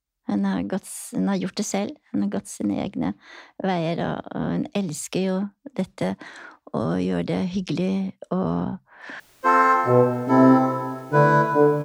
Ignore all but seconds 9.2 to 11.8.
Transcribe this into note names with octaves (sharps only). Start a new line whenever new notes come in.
C4 F4 A4 C5
B2
C3 C4 E4 A4
D3 A3 E4 B4
D3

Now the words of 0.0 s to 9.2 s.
Hun har, gått, hun har gjort det selv. Hun har gått sine egne veier, og, og hun elsker jo dette å gjøre det hyggelig og,